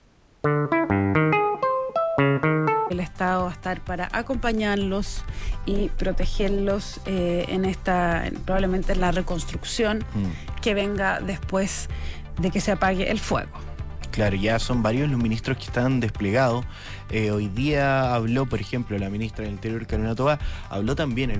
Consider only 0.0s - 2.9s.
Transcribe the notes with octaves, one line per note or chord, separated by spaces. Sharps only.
D3
E4
G2
D#3
G#4
C5
E5
C#3
D#3
A4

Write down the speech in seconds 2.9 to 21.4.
el Estado va a estar para acompañarlos y protegerlos eh, en esta, probablemente en la reconstrucción mm. que venga después de que se apague el fuego. Claro, ya son varios los ministros que están desplegados. Eh, hoy día habló, por ejemplo, la ministra del Interior, Carolina Toba, habló también el